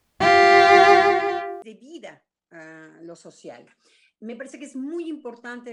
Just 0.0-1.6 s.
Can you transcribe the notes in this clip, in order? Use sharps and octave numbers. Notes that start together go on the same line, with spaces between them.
F4 G4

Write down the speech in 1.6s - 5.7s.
de vida a lo social. Me parece que es muy importante